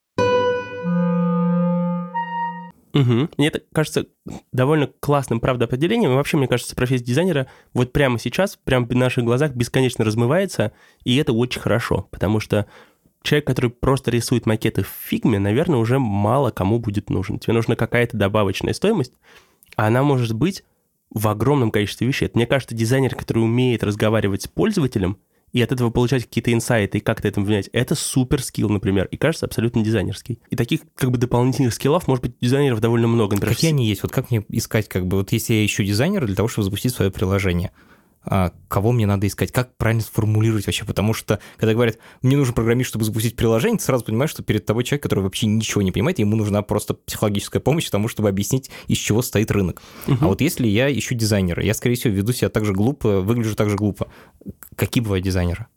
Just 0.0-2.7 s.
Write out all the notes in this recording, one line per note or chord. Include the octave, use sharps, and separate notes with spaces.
B4
F3
A#5